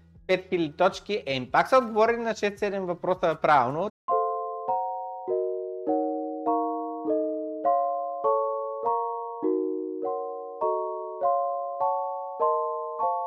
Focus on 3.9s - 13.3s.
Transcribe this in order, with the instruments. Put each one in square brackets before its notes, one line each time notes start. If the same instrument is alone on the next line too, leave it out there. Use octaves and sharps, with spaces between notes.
[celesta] A4 C5 F5 C6
C5 F#5 A#5
F#4 A#4 D#5
D#4 A#4 C#5 F#5
D#4 A#4 F5 A#5 C#6
D#4 A4 D#5
C#5 F5 C6
A4 C#5 A5 C#6
A#4 F5 A#5 C#6
D#4 F#4 A#4
A#4 C#5 F#5 C6
F#4 A4 D#5 A#5 C#6
C#5 F5 C6
C#5 F#5 A5 C#6
A#4 D#5 A5 C6
C5 F5 A5 C#6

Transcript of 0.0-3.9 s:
5000 точки. Е, пак са отговорили на 6-7 въпроса правилно,